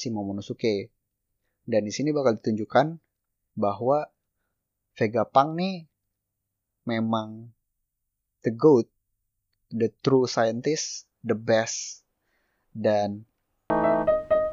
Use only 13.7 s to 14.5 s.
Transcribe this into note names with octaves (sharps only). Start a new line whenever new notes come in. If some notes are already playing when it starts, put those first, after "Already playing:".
Already playing: E3 A3 D#4
E5
D#5
D#5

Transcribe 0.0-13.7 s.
si Momonosuke dan di sini bakal ditunjukkan bahwa Vegapunk nih memang the goat, the true scientist, the best. Dan